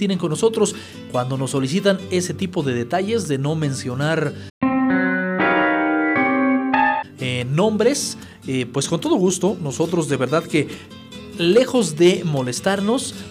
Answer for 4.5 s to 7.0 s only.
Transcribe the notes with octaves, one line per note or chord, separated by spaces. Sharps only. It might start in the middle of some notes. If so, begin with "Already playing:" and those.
C4
F#3
D#4 G4 A#4 B4 C#5 F5
C4 G4 C#5
D#5 G#5 A5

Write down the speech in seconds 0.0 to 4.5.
tienen con nosotros cuando nos solicitan ese tipo de detalles de no mencionar